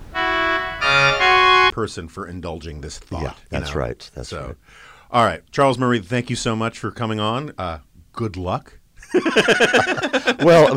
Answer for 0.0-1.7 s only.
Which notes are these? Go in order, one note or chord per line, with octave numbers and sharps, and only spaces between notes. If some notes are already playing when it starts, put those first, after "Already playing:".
E4 F#4
C#3 D#5 D6 D#6 F6 A6
F#4 G#5 C6 C#6